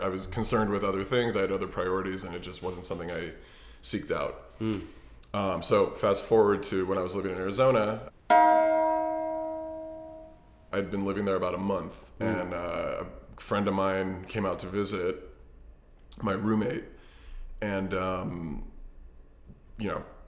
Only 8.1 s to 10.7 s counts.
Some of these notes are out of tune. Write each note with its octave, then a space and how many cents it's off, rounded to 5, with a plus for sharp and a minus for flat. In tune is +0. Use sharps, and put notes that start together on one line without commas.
D#4 +40 F5 +20